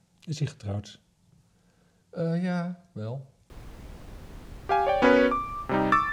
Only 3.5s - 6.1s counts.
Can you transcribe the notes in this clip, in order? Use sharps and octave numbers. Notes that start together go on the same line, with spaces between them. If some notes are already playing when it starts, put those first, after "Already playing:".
G4 F5 G#5
C#5 D5 G5
B3 C#4 F#4 A#4 B4 C#5
D6
C3 G3 D#4
C#6 D6 E6 A6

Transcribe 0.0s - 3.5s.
Is hij getrouwd? Eh, ja, wel.